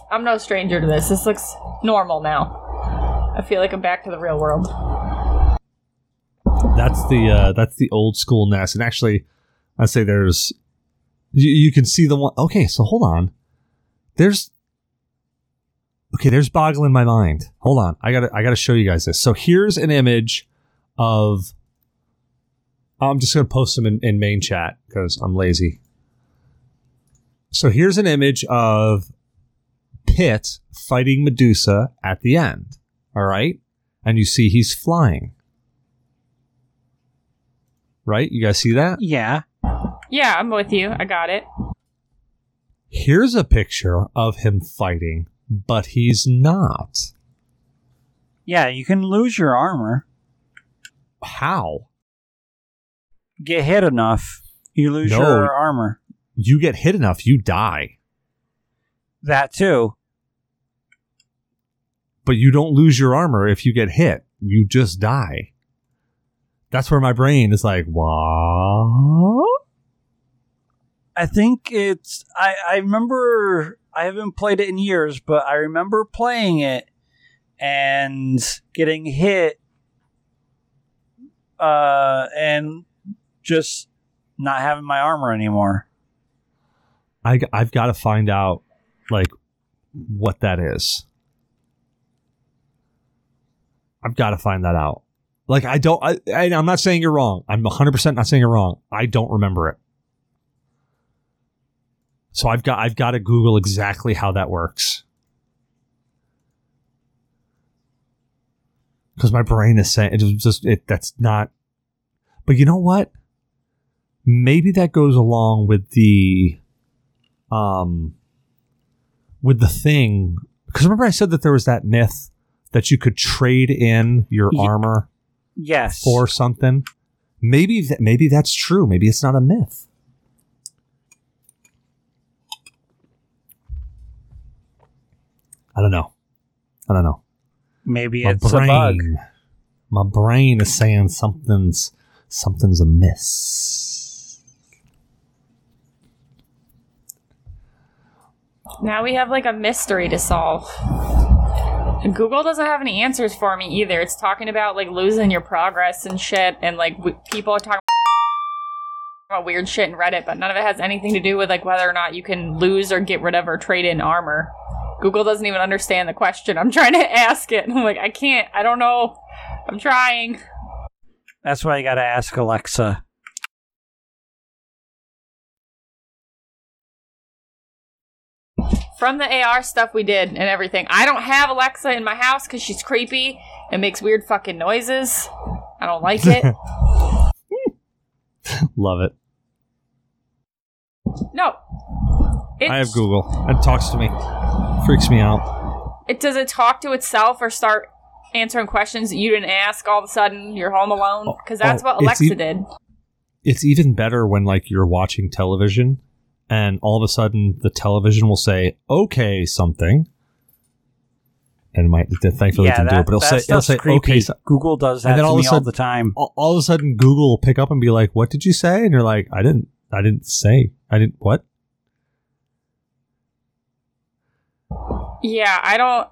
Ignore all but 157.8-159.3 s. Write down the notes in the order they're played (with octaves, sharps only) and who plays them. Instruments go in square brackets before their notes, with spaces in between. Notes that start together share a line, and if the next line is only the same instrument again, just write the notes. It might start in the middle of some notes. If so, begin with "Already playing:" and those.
[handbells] A#5
D6